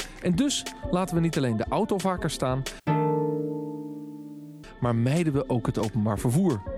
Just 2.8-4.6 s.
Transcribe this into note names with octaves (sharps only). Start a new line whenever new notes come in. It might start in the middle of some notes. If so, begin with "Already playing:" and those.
D#3 A3 D4 A4